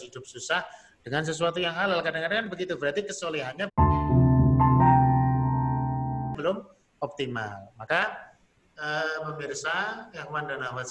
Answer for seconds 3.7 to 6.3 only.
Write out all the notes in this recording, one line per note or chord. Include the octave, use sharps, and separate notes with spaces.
D2 A5 C6
C3 F3
D2
A5 C6
C3 F3
G5 A#5